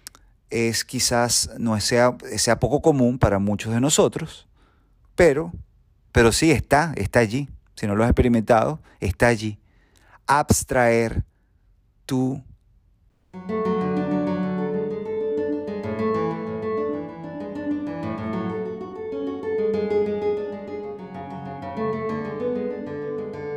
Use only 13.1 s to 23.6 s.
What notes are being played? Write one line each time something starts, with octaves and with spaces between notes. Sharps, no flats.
F#3
A3
F#3
D3
D4
F#3
F#3
D3
A4
G#3
G#3
A4
D4
D4
D4
G#3
A2
A3
E3
A3
A2
A3
D4
E3
E3
D4
G#3
D4
D4
E3
A2
A2
F#3
A4
F#4
F#4
A4
C#4
F#4
A4
G#3
G#3
G#4
G#3
G#4
D4
G#3
G#4
C#3
F#3
C#3
F#3
C#3
C#3
A3
A3
D3
G#3
B3
G#3
D4
D3
B3
G#3
D3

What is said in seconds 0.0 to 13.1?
es quizás no sea, sea poco común para muchos de nosotros, pero, pero sí está, está allí. Si no lo has experimentado, está allí. Abstraer tu